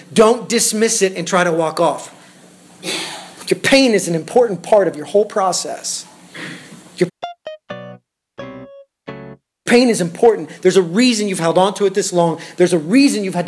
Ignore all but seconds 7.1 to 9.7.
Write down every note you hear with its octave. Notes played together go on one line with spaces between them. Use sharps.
F5
D#5
B2 F#3 B3 D5
C2 B2 G3 C4 C#5
C#2 C#3 F#3 A3 C#4